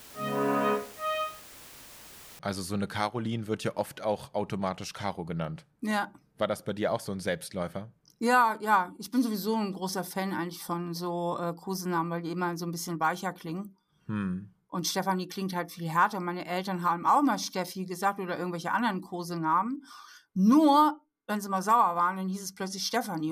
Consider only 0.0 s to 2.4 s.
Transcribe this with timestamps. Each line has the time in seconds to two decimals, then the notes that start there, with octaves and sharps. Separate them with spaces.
0.16 C#3 G#3 B3 D#5
0.56 D#5
0.96 D#5